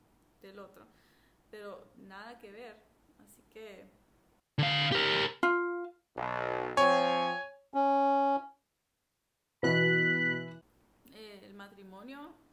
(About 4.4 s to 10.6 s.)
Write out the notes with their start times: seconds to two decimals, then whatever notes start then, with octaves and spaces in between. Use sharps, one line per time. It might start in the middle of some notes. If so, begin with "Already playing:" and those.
4.58 D3 F5
4.92 G4 A#4
5.43 F4
6.17 B1
6.77 F3 C4 C#5 G#5
7.74 C#4
9.63 B2 E3 E4 B4 B5 F#6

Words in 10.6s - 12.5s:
eh, el matrimonio,